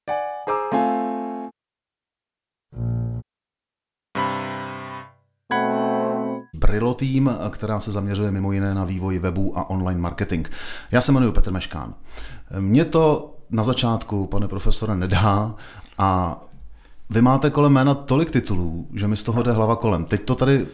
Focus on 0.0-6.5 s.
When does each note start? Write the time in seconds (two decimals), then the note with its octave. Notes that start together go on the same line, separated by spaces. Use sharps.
0.08 D5 F#5 G#5
0.47 G#4 C5 A#5 D6 E6
0.72 A3 C4 F4 F5 G#5
2.74 A#1
4.15 G2 C3 B5
5.51 B2 A3 C4 F#5 B5 G#6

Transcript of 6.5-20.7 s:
Brillo Team, která se zaměřuje mimo jiné na vývoj webu a online marketing. Já se jmenuji Petr Meškán. Mě to na začátku, pane profesore, nedá a vy máte kolem jména tolik titulů, že mi z toho jde hlava kolem. Teď to tady